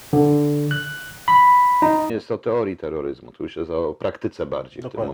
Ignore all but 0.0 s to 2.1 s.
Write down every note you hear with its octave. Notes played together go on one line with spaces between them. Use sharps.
D3
F#6
B5
D#4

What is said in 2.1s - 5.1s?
jest o teorii terroryzmu, tu już jest o praktyce bardziej w tym Dokładnie.